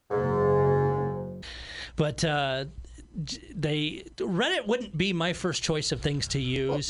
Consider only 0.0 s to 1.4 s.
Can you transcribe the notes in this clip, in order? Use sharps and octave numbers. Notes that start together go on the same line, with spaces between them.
F#1 G#2